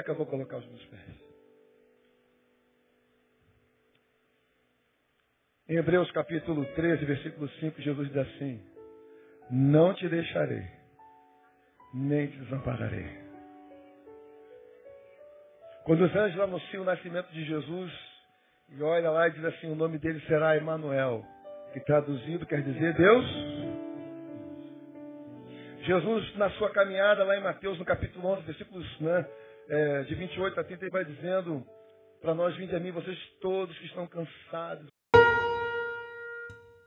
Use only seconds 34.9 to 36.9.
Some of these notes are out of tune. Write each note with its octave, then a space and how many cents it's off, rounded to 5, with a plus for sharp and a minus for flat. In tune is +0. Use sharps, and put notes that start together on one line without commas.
A#4 +15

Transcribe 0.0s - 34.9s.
é que eu vou colocar os meus pés? Em Hebreus capítulo 13, versículo 5, Jesus diz assim, não te deixarei, nem te desampararei. Quando os anjos anunciam o nascimento de Jesus, e olha lá e diz assim, o nome dele será Emanuel, que traduzido quer dizer Deus. Jesus, na sua caminhada lá em Mateus, no capítulo 11, versículos né, é, de 28 a 30, ele vai dizendo para nós, vinde a mim, vocês todos que estão cansados